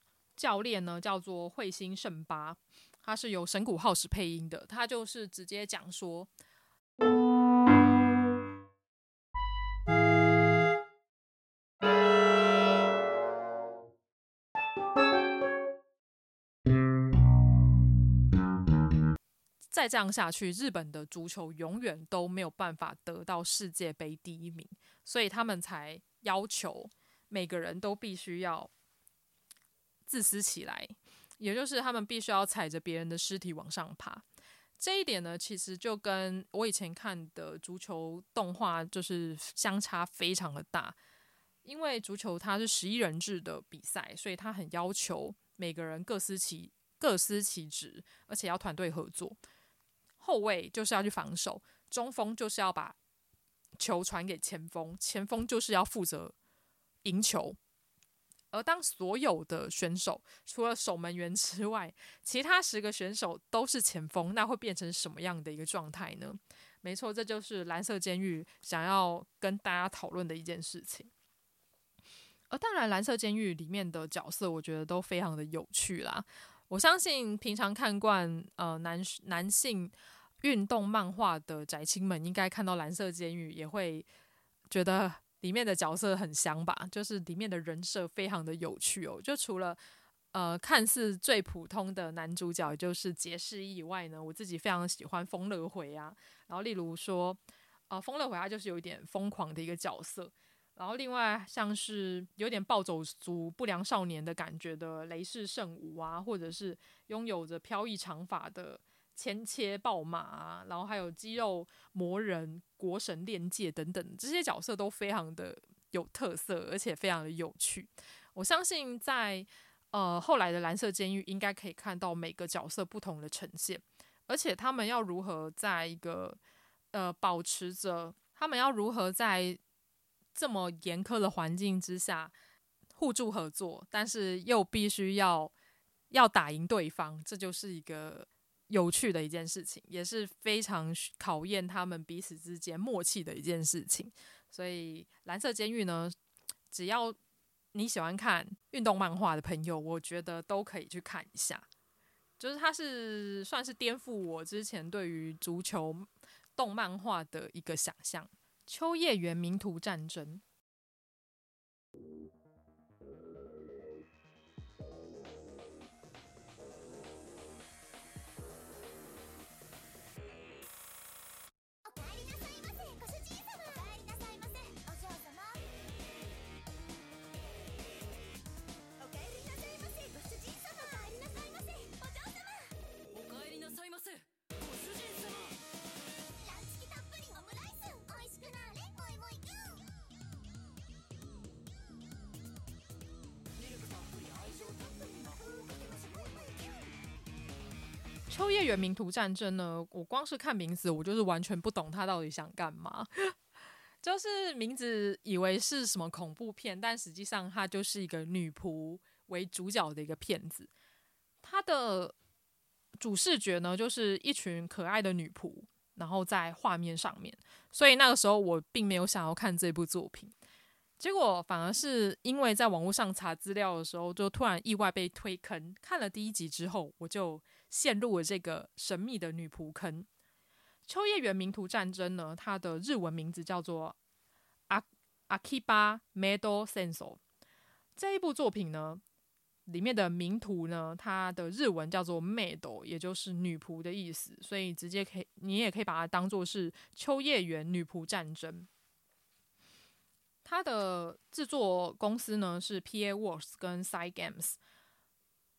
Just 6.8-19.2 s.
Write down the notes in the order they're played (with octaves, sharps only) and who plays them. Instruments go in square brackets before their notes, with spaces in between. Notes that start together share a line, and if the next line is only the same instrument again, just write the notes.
[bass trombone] B3 [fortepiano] A4
[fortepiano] G2
[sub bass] G1 [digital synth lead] B5
[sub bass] A2 [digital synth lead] E3 [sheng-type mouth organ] G#4 F5
[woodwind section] F#2 A#2 [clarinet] G3 [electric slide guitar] G#4 A4 [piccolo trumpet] E5
[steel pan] A5
G4
C#4 G#4 C#5 A5 E6
F#4 G5
C#5
[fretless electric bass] C3
B1
F#2
D#2
D#2